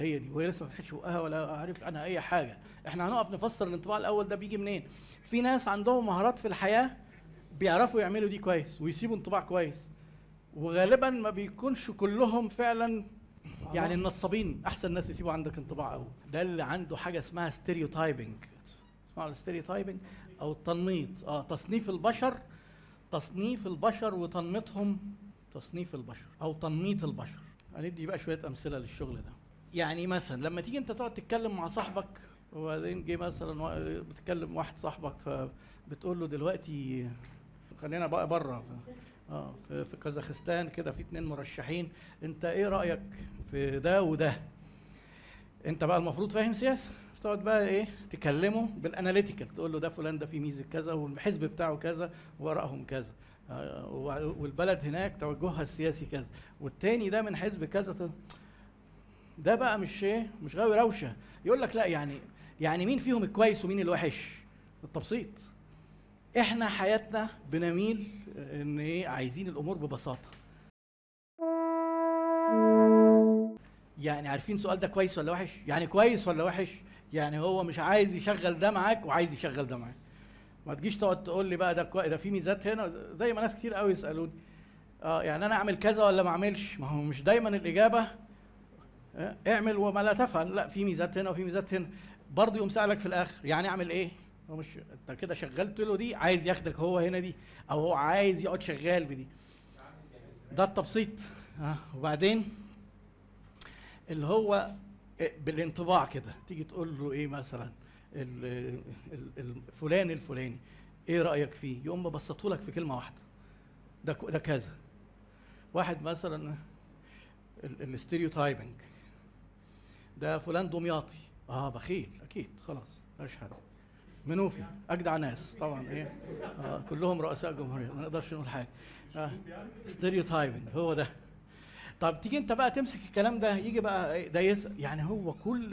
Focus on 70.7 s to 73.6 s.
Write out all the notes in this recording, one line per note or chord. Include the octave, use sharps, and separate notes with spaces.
E4
A3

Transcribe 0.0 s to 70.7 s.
هي دي. وهي لسه ما فتحتش بقها ولا عارف عنها أي حاجة. إحنا هنقف نفسر الانطباع الأول ده بيجي منين؟ في ناس عندهم مهارات في الحياة بيعرفوا يعملوا دي كويس ويسيبوا انطباع كويس. وغالبا ما بيكونش كلهم فعلا يعني النصابين أحسن ناس يسيبوا عندك انطباع قوي ده اللي عنده حاجة اسمها stereotyping اسمعوا ال stereotyping أو التنميط. آه تصنيف البشر تصنيف البشر وتنميطهم تصنيف البشر أو تنميط البشر. هندي بقى شوية أمثلة للشغل ده. يعني مثلا لما تيجي أنت تقعد تتكلم مع صاحبك وبعدين جه مثلا بتكلم واحد صاحبك فبتقول له دلوقتي خلينا بقى بره. في آه في, في كازاخستان كده في اتنين مرشحين. انت إيه رأيك في ده وده؟ انت بقى المفروض فاهم سياسة. تقعد بقى إيه تكلمه بالاناليتيكال تقول له ده فلان ده فيه ميزة كذا والحزب بتاعه كذا وراءهم كذا. آه، والبلد هناك توجهها السياسي كذا. والتاني ده من حزب كذا ده بقى مش إيه مش غاوي روشة. يقول لك لا يعني يعني مين فيهم الكويس ومين الوحش؟ التبسيط. إحنا حياتنا بنميل إن إيه عايزين الأمور ببساطة.